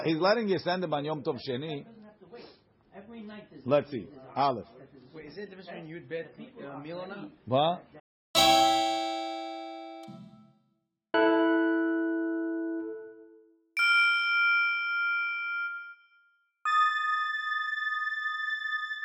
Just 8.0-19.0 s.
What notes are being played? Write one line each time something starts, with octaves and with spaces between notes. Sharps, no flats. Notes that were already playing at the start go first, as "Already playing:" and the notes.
E4 C#5 G5
E4 A4 F#6
F6 D7
D#6 A6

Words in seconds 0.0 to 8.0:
He's letting you send him on Yom Tov Sheni. Let's see. Aleph. wait, is there a difference between Yud Bet uh, meal or not? What?